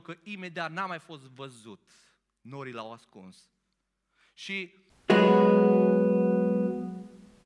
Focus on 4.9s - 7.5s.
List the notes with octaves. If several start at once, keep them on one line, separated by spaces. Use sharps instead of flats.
F#3 G#3 B3 F#4